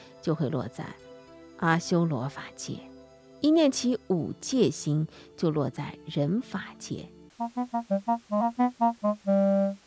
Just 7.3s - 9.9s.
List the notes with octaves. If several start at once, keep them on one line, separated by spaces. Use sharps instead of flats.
A#3
B3
A#3
G3
A#3
G#3
A#3
B3
A#3
G#3
G3